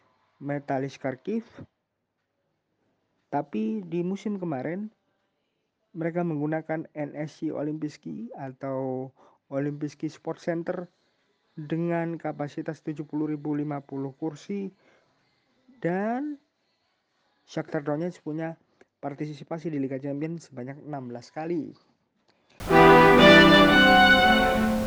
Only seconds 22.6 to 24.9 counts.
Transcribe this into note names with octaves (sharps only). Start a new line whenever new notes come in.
E3 B3 D4 G4
E3 G3 D4 D5
G3 C4 F#5
F#3 A3 C4